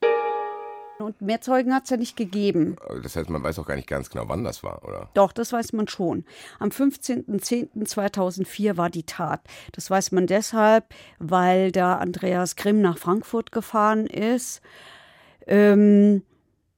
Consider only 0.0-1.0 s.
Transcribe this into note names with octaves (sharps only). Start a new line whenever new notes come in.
G#4 A#4 D5